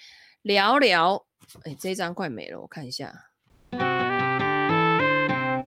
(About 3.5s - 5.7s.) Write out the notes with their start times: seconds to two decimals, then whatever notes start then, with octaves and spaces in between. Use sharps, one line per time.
3.72 B3
3.80 C3 C4 F#4
3.99 B2 B3
4.10 G4
4.19 C3 C4
4.39 D3 D4 G4
4.69 E3 E4 A4
4.99 D3 D4 C5
5.29 C3 C4 C5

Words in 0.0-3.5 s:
聊聊。哎，这张快没了，我看一下。